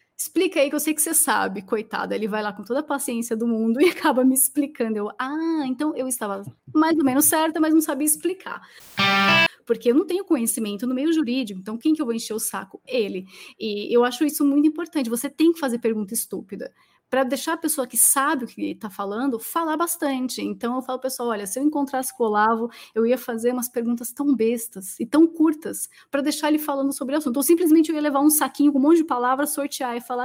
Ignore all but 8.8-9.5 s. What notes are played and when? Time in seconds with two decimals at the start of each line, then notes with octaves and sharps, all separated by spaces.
8.99 G3
9.28 E4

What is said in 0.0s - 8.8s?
Explica aí que eu sei que você sabe, coitada. Ele vai lá com toda a paciência do mundo e acaba me explicando. Eu, ah, então eu estava mais ou menos certa, mas não sabia explicar.